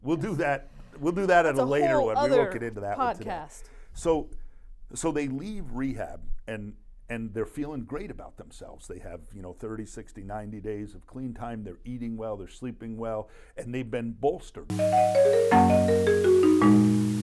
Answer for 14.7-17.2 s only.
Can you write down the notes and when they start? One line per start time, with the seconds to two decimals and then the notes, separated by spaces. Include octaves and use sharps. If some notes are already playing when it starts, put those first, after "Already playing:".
Already playing: G#2 F#3 D#4
14.79 D#5
14.92 F#5
14.98 D#5
15.15 C#5
15.25 G#4
15.33 A#4
15.51 F#2 F#3 A#3 C#4 F#5
15.70 D#5
15.88 A#4
16.07 G#4
16.24 F#4
16.43 D#4
16.62 A#2 G#3 D#4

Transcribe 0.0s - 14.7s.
we'll yes. do that. We'll do that That's at a, a later one. We won't get into that podcast. So, so they leave rehab and and they're feeling great about themselves. They have, you know, 30, 60, 90 days of clean time. They're eating well, they're sleeping well, and they've been bolstered.